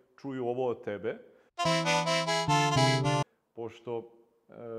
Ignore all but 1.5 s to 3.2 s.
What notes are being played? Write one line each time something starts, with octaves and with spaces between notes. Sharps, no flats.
F4
E3 C4 E4
B3 D4
C4 E4
E4 G#4
D3 F4 A4
F4
C3 E4 G#4
D3 D4 F4